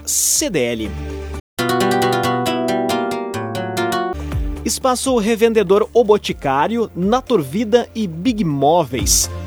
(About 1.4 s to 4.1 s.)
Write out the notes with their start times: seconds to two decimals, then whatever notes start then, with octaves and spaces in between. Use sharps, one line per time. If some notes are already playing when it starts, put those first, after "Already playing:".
1.59 B2 F4
1.69 F#4
1.80 G3 F#4
1.91 G4
2.02 B2 F#4
2.12 F4
2.23 B2 F#4
2.46 B2 E4
2.68 G3
2.89 A#3 F4
3.11 A#3
3.34 A2
3.55 F#3
3.77 A#3 F4
3.92 F#4